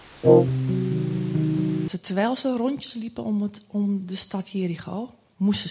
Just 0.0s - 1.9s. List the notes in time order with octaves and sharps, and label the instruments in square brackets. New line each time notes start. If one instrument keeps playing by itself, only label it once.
[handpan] C3 [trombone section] D#3 F3
[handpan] C3
F#3
D#3
F#3
D#3
F#3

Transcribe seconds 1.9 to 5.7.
ze terwijl ze rondjes liepen om, het, om de stad Jericho, moesten